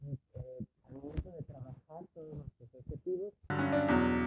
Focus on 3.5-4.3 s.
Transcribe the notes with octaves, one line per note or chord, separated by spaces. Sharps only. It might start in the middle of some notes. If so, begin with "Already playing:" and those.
Already playing: G2 D3 F#3
C#4
D4
E2 B2 F#3